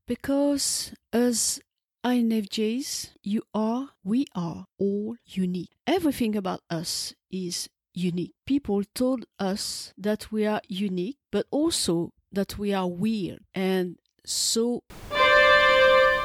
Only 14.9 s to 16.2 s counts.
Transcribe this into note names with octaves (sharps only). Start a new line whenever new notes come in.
C5 D5